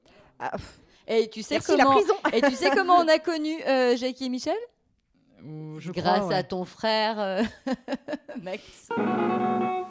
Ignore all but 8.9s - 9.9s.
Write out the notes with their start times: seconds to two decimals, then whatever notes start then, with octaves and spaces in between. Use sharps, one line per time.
8.91 A#4
8.97 A#2 G#3 B3 D#4 F4 G#4
9.07 F#4
9.18 F4 G#4
9.29 F#4
9.40 F#4
9.61 F#4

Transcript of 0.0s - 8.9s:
Ah, pff, Et tu sais merci la comment prison. Et tu sais comment on a connu euh, Jackie et Michel? Je Grâce crois, ouais. à ton frère euh, Max.